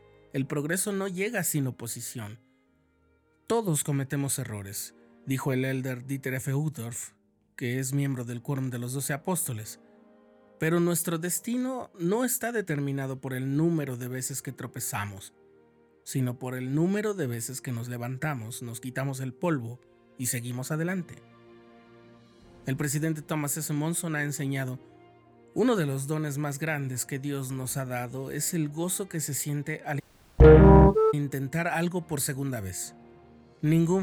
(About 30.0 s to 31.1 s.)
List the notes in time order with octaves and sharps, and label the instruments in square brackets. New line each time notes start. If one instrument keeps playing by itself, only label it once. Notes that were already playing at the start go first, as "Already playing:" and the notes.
[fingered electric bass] C2 D#3 [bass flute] A#4
[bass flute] G3
A4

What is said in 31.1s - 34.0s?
intentar algo por segunda vez. Ningún